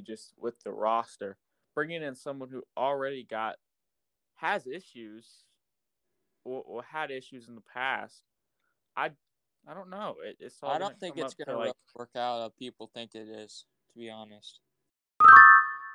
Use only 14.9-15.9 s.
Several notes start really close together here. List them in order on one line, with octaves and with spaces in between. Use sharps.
D#6 E6 G6 C#6 A6